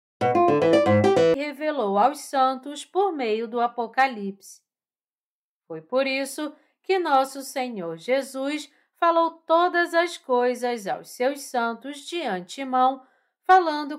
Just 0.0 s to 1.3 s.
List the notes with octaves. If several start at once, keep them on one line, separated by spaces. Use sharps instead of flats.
B2
F4
D3
E3
D5
G#2
G4
E3